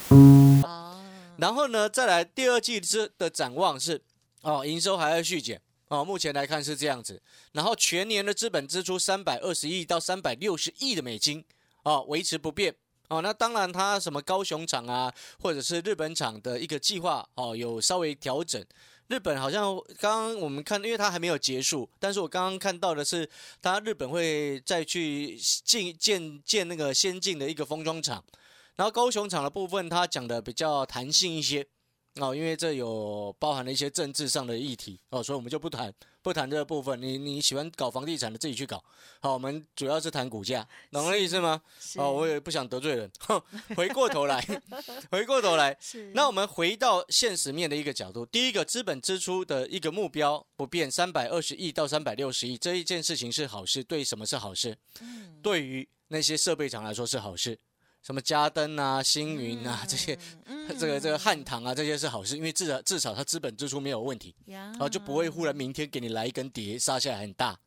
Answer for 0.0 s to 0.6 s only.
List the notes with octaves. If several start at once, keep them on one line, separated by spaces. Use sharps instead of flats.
C#3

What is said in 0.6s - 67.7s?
哦，然后呢，再来第二季之的展望是哦，营收还要续减哦，目前来看是这样子。然后全年的资本支出三百二十亿到三百六十亿的美金哦，维持不变。哦，那当然，它什么高雄厂啊，或者是日本厂的一个计划哦，有稍微调整。日本好像刚刚我们看，因为它还没有结束，但是我刚刚看到的是，它日本会再去进建建那个先进的一个封装厂，然后高雄厂的部分，它讲的比较弹性一些哦，因为这有包含了一些政治上的议题哦，所以我们就不谈不谈这个部分。你你喜欢搞房地产的自己去搞，好，我们主要是谈股价，懂我意思吗？哦，我也不想得罪人。哼回过头来，回过头来，那我们回到现实面的一个角度，第一个资本支出的一个目标不变，三百二十亿到三百六十亿，这一件事情是好事。对什么是好事？嗯对于那些设备厂来说是好事。什么嘉登啊、星云啊、这些，嗯这个这个汉唐啊，这些是好事，因为至少至少它资本支出没有问题，呀，然后就不会忽然明天给你来一根碟，杀下来很大。